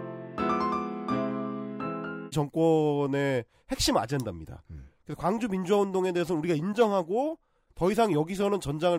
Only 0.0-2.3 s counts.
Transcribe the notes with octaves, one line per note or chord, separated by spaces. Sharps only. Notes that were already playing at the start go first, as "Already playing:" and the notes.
Already playing: C3 F3 A3 C4 E4
F3 G#3 B3 E4 E6
D6
C6
D6
C3 G#3 C4 E4 D6
E3 G#3 C4 E6
F6